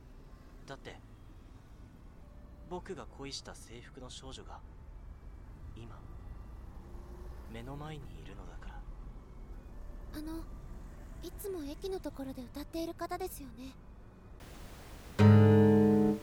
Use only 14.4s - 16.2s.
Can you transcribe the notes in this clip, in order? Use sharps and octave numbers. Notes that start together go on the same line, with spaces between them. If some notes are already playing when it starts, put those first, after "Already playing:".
G#2 D3